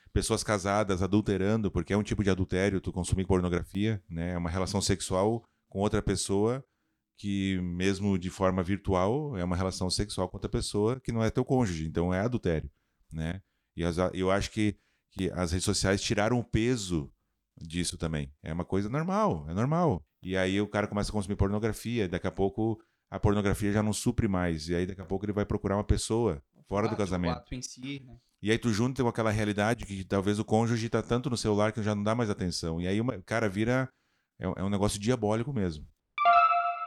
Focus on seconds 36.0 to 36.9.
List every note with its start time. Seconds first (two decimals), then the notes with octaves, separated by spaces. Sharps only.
36.18 D6
36.25 F5
36.33 E6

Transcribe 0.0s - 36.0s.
pessoas casadas adulterando, porque é um tipo de adultério tu consumir pornografia, né? É uma relação sexual com outra pessoa que mesmo de forma virtual é uma relação sexual com outra pessoa que não é teu cônjuge, então é adultério, né? E as, eu acho que, que as redes sociais tiraram o peso disso também. É uma coisa normal, é normal. E aí o cara começa a consumir pornografia, daqui a pouco a pornografia já não supre mais. E aí daqui a pouco ele vai procurar uma pessoa fora do casamento. O ato em si, né? E aí tu junta com aquela realidade que talvez o cônjuge está tanto no celular que já não dá mais atenção. E aí o cara vira. É, é, um negócio diabólico mesmo.